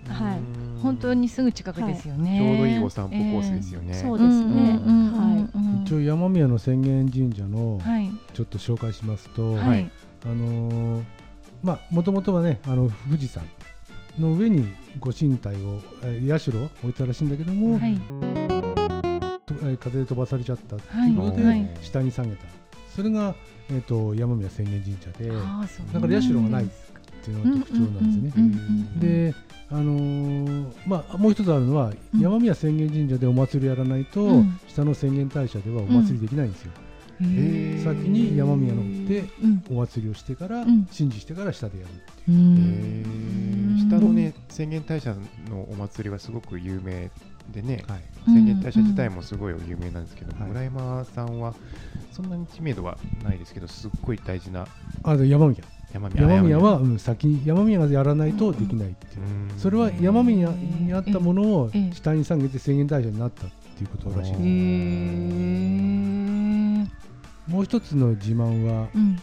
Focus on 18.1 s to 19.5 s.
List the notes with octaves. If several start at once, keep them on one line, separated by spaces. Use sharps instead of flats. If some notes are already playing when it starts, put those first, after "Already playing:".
Already playing: C#3
F#3 B3
D#4
F2 F#4
A#4
F2 G#4
F#4
F2 F4
F#4